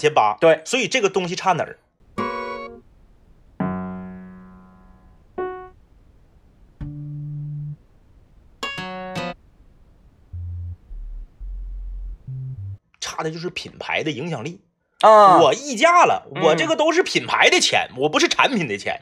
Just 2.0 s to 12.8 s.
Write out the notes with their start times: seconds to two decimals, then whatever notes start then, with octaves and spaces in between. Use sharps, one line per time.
2.18 A#3 F#4 G#4 B4 C#5 C#6
3.60 F#2
5.38 F#4
6.81 D3
8.63 C#5
8.78 F#3
9.15 F3 B3
10.33 F2
10.90 D1
11.40 F1
12.28 C3
12.57 G2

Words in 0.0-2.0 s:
千八。对所以这个东西差哪儿？